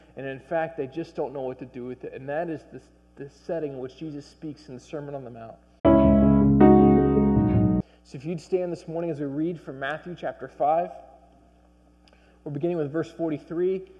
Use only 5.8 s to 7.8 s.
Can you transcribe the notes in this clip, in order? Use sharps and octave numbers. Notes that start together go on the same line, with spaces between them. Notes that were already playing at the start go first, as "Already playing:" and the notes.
C#2 C#4 E4
C#2
C#3
C#3
G#3 D#4 F#4
C#3
G#3
G#3
B1
B1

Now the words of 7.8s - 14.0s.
So if you'd stand this morning as we read from Matthew chapter 5. We're beginning with verse 43.